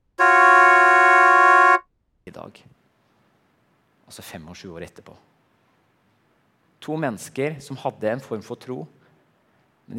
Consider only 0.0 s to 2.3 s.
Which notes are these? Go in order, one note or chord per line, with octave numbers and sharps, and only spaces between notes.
F4 F#4 C#5